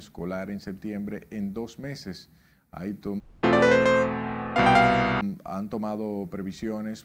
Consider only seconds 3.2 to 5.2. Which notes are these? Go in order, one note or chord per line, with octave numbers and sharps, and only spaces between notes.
E2 B2 A3 C4 F4
D5
B4
C5
C5
C2 B2 B3 F5
G5
F5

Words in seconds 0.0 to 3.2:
escolar en septiembre en dos meses. Ahí